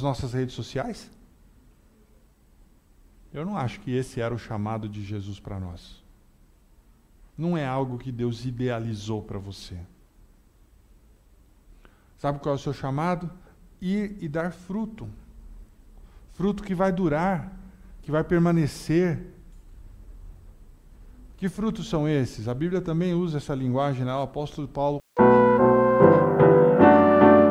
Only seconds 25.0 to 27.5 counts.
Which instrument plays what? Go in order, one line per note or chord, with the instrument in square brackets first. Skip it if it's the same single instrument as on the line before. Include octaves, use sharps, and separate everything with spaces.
[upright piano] B1 B2 A3 [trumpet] B4
[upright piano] B1 B2 A3 [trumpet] C5
[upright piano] G1 G2 E3 G3 B3
G1 G2 E3 G3 B3
[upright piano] F#2 F#3 A3 D4 F#4 [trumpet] D5
[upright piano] F#2 F#3 A3 D4 F#4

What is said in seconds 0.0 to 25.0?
nossas redes sociais? Eu não acho que esse era o chamado de Jesus para nós. Não é algo que Deus idealizou para você. Sabe qual é o seu chamado? Ir e dar fruto. Fruto que vai durar, que vai permanecer. Que frutos são esses? A Bíblia também usa essa linguagem, né? O apóstolo Paulo,